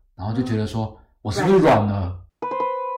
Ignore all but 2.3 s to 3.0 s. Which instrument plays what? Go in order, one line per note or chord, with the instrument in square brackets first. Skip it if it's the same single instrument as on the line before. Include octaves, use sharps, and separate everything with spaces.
[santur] B4
C5
B4